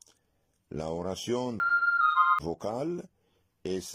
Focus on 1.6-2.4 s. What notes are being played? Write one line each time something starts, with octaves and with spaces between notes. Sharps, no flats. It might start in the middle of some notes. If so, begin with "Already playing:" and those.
Already playing: F6
D#6
C6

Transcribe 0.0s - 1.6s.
La oración